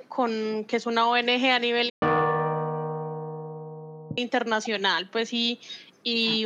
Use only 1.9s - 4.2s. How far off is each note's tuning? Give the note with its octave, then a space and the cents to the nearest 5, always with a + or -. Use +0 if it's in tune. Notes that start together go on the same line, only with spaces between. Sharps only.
D#3 +0 B3 -30 D5 +0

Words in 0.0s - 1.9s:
con que es una ONG a nivel